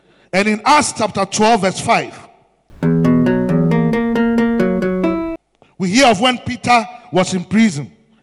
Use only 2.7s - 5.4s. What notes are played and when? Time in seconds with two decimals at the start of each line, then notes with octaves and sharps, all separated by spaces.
2.83 E2
3.04 B2
3.26 F#3
3.49 E2
3.71 A#3
3.93 A#3
4.15 A#3
4.38 A#3
4.60 F#3
4.82 F#3
5.04 E4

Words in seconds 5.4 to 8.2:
we hear of when Peter was in prison.